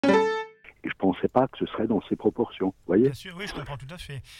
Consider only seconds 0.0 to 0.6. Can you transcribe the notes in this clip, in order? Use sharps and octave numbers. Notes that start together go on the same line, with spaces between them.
C#4
G3
A4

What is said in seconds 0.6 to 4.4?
et je pensais pas que ce serait dans ces proportions. Voyez? Bien sûr, oui, je comprends tout à fait.